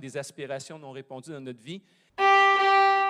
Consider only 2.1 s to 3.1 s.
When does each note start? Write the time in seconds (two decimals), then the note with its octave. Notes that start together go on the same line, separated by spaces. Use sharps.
2.19 G4
2.58 G4